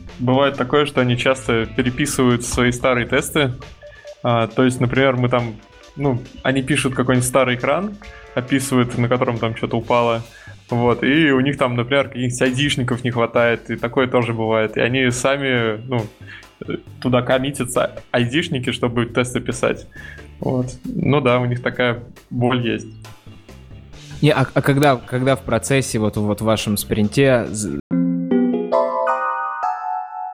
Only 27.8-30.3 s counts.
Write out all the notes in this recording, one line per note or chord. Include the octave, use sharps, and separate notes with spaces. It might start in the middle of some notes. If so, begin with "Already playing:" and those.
F3 C4
F#3 B3 G4
F4 G#4
C5 D5 E5 A5 B5 C6
G5 A#5 C6 D6 D#6 F#6
F#5 G#5 A5 E6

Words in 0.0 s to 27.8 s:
бывает такое, что они часто переписывают свои старые тесты. А, то есть, например, мы там, ну, они пишут какой-нибудь старый экран, описывают, на котором там что-то упало. Вот, и у них там, например, каких-нибудь айдишников не хватает, и такое тоже бывает. И они сами, ну, туда коммитятся айдишники, чтобы тесты писать. Вот. Ну да, у них такая боль есть. Не, а, а когда, когда в процессе, вот, вот в вашем спринте,